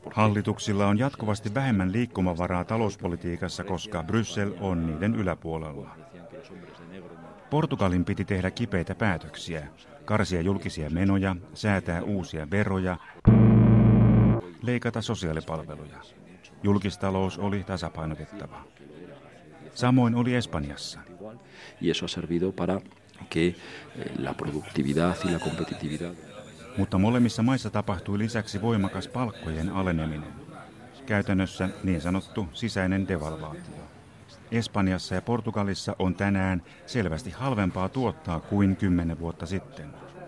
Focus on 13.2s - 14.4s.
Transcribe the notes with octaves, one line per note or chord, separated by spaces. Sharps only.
A1 A#2 G3 A3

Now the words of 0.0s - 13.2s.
Hallituksilla on jatkuvasti vähemmän liikkumavaraa talouspolitiikassa, koska Bryssel on niiden yläpuolella. Portugalin piti tehdä kipeitä päätöksiä, karsia julkisia menoja, säätää uusia veroja,